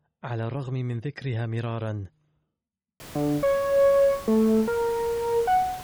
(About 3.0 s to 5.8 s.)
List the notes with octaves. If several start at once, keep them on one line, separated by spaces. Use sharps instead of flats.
D3
C#5
A3
A#4
F#5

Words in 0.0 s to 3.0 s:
على الرغم من ذكرها مرارا.